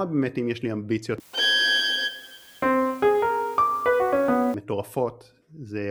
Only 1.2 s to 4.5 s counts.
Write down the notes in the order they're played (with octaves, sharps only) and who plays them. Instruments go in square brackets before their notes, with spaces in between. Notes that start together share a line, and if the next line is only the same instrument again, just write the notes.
[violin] G6 G#6
[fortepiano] C4
G#4
A#4
D6
B4
F#4
C#4
B3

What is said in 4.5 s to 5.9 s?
מטורפות, זה